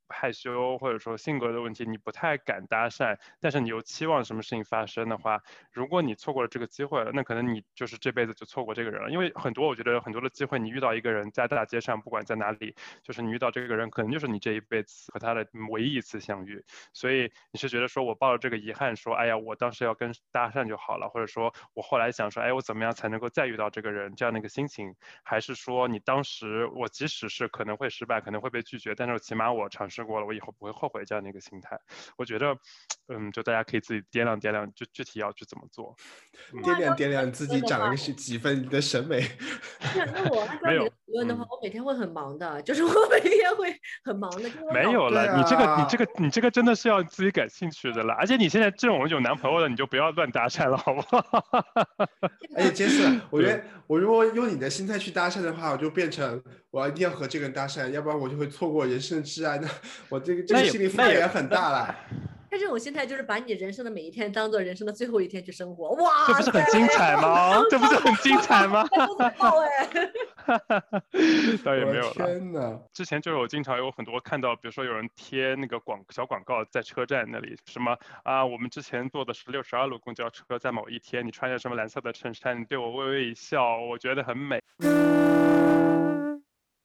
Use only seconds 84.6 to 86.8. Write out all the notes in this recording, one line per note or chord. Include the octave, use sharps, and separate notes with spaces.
E3 D4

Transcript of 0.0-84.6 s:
害羞或者说性格的问题，你不太敢搭讪，但是你又期望什么事情发生的话，如果你错过了这个机会了，那可能你就是这辈子就错过这个人了。因为很多，我觉得很多的机会，你遇到一个人在大街上，不管在哪里，就是你遇到这个人，可能就是你这一辈子和他的唯一一次相遇。所以你是觉得说我抱着这个遗憾说，哎呀，我当时要跟搭讪就好了，或者说我后来想说，哎，我怎么样才能够再遇到这个人这样的一个心情，还是说你当时我即使是可能会失败，可能会被拒绝，但是起码我尝试过了，我以后不会后悔这样的一个心态，我觉得，嗯，就大家可以自己掂量掂量，就具体要去怎么做，掂量掂量自己长了个是几分的审美。那我按照你的理论的话，我每天会很忙的，就是我每天会很忙的。没有了，你这个你这个你这个真的是要自己感兴趣的了，而且你现在这种有男朋友了，你就不要乱搭讪了，好不好？而 且杰斯，我觉得我如果用你的心态去搭讪的话，我就变成我要一定要和这个人搭讪，要不然我就会错过人生挚爱。那我这个这个心理负担也很大了。他这种心态就是把你人生的每一天当做人生的最后一天去生活，哇，这不是很精彩吗？这不是很精彩吗？好哎，倒也没有了。天哪！之前就有经常有很多看到，比如说有人贴那个广小广告在车站那里，什么啊，我们之前坐的是六十二路公交车，在某一天你穿着什么蓝色的衬衫，你对我微微一笑，我觉得很美。